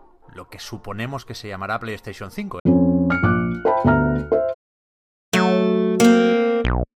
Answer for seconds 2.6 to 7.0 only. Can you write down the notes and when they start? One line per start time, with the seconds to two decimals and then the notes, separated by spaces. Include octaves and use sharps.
2.65 F2 C4 C#4
3.10 F6 C#7
3.23 A#1 D6 F#6
3.65 C5 E5 G5 A5 B5
3.84 D2 B3 E5 A#5 F6
4.32 C5 E5
5.33 F#3 A3
6.00 A#3 C4
6.64 B1